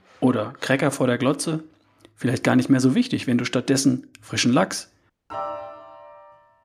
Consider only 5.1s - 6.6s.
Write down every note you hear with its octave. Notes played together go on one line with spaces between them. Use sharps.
D5 E5 G5 A#5 C6 E6